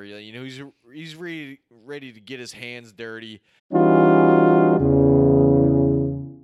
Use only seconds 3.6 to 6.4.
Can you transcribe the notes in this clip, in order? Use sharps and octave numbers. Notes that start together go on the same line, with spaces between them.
E3 G3 C#4 D#4 F4 F#4
E2 C#3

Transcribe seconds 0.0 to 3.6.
You know, he's he's ready ready to get his hands dirty